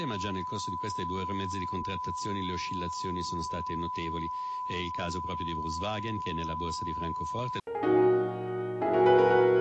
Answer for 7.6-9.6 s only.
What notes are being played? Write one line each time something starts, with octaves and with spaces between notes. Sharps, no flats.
A#4
G#4
A#2 F#3 D#4 F#4
A#2 F#3 E4 G#4
F#4 A#4
G#4 B4
F#4 A#4
F#4 A#4